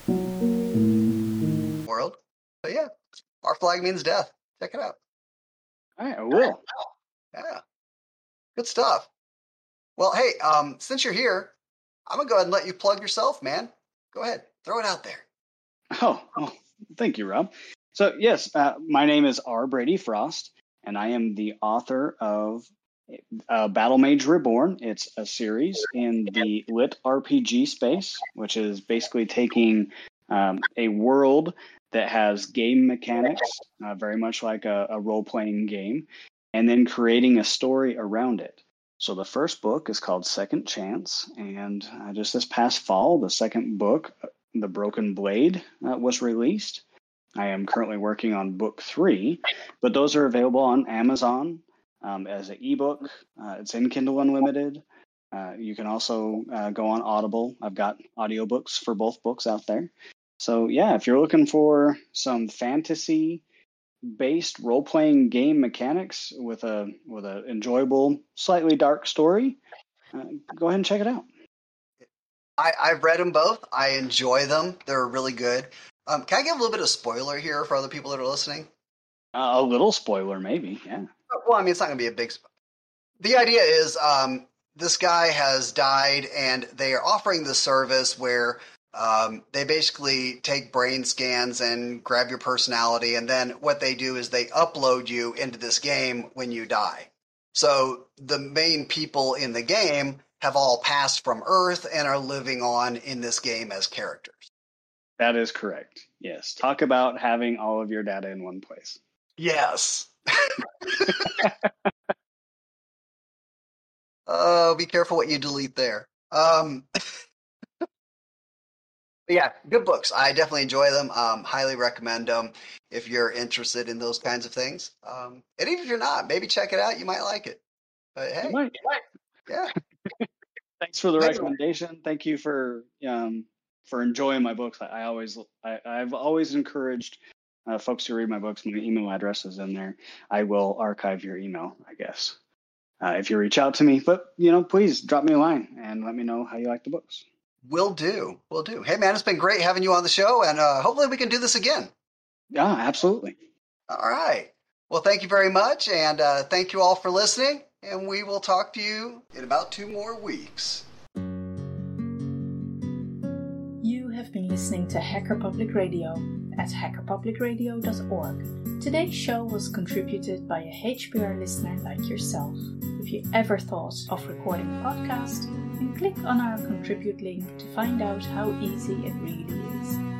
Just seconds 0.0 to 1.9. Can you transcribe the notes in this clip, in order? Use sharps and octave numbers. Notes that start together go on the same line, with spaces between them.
F#3
A#3
A2
A2
D#3